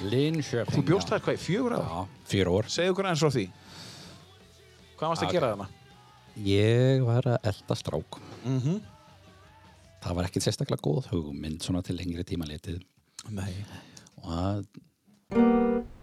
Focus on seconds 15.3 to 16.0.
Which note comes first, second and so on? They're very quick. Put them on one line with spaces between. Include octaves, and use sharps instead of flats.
G3 A#3 B3